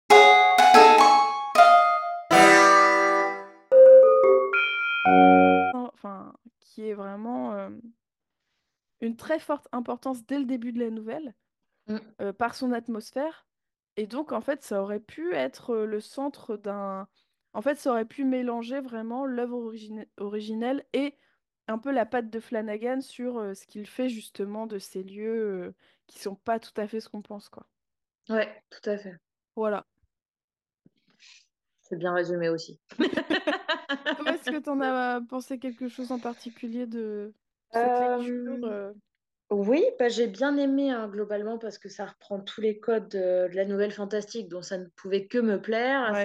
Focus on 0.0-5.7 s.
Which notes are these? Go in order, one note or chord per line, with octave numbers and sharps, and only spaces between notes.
G#4 C#5 F#5
F#5 G#5
D#4 G#4 A4 G#5
G#5 C#6
D#5 F5
G3 B3 E4
C5
C5
A4
G4
F6 D7 D#7
F#2 F#5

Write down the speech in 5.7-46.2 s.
Enfin, qui est vraiment... euh, une très forte importance dès le début de la nouvelle, Mm. euh, par son atmosphère. Et donc, en fait, ça aurait pu être euh, le centre d'un... En fait, ça aurait pu mélanger vraiment l'œuvre origine- originelle et un peu la patte de Flanagan sur euh, ce qu'il fait justement de ces lieux qui sont pas tout à fait ce qu'on pense, quoi. Ouais, tout à fait. Voilà. C'est bien résumé aussi. Est-ce que tu en as pensé quelque chose en particulier de cette lecture? Euh, euh? oui, bah, j'ai bien aimé hein, globalement parce que ça reprend tous les codes de, de la nouvelle fantastique dont ça ne pouvait que me plaire, à Ouais.